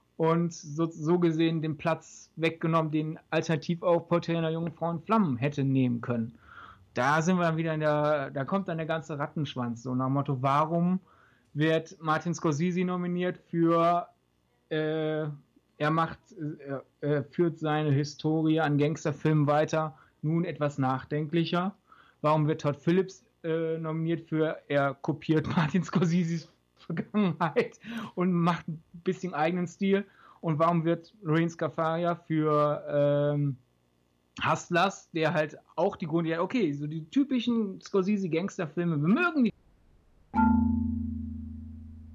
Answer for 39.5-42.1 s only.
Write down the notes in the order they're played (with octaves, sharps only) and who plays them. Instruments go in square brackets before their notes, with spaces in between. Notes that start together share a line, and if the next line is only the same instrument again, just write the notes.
[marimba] E2 A3 B3 A5 F6